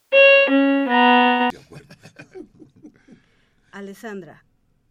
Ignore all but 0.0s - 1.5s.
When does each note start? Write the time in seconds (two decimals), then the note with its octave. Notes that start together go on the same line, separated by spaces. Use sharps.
0.13 C#5
0.50 C#4
0.88 B3 A#5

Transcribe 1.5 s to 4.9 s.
de acuerdo. Alessandra,